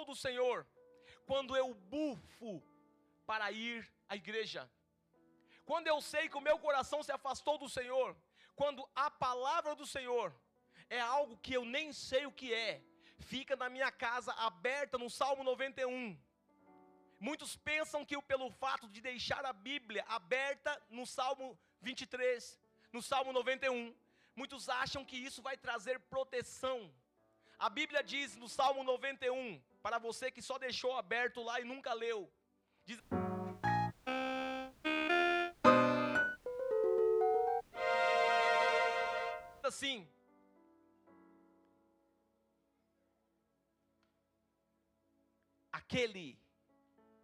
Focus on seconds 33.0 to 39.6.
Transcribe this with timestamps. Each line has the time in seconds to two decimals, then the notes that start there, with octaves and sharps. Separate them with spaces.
33.11 G#2 F#3
33.64 A#1 G#5 G#6 A#6
34.07 C4
34.85 D#4
35.09 F4
35.65 B2 D4 C5 D#6
36.15 F#6
36.46 B4
36.59 C5
36.71 A4
36.84 F#4
36.98 A4
37.21 F#5
37.34 A#4
37.47 G5
37.78 A#4 C5 D#5 F5